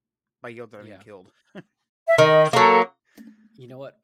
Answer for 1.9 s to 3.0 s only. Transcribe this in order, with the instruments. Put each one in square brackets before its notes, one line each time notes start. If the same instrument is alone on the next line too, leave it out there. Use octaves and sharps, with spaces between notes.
[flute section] E5
[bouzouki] D#3 [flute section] D#5
[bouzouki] F#3 A#3 [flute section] A4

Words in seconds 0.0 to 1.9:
by yelled at Yeah. killed.